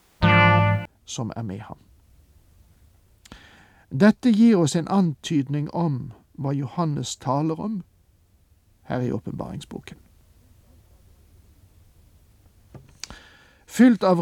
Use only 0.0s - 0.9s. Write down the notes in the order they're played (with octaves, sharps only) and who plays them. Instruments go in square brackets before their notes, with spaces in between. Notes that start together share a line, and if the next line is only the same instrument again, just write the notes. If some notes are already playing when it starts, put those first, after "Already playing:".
[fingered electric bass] G#2 E3 G#3 [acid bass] F3 [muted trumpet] D4